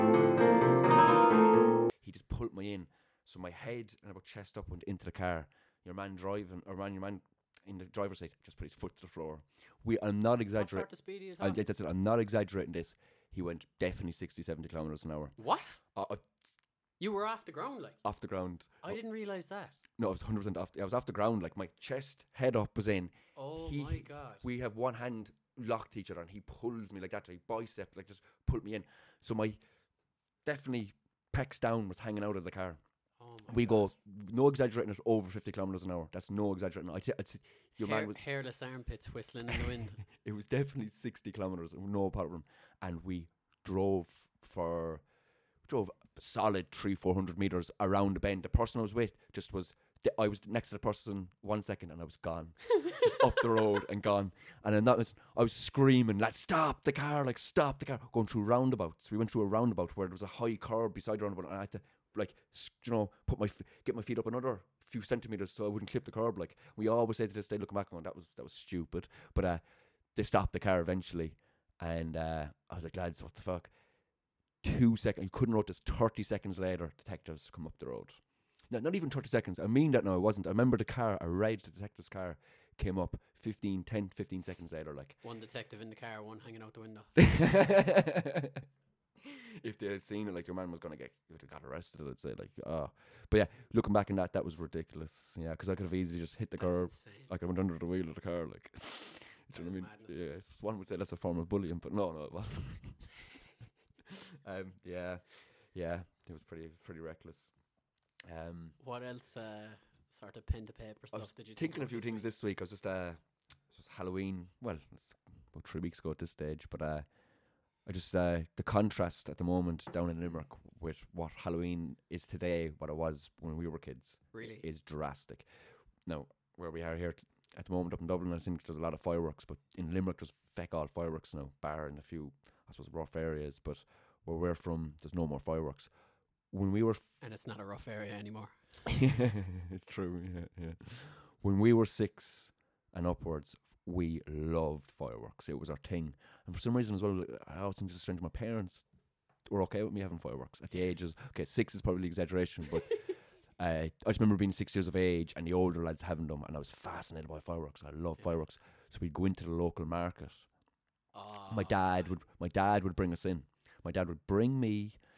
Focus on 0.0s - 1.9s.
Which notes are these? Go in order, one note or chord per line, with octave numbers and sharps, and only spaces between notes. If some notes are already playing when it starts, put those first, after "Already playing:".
Already playing: A2 F3 A3 C4 G4
D3
F3 A#3
C3
D#3 F#3 A#3
D#4
E4
E3 D#4 F4
A3 C4 D#4
A#2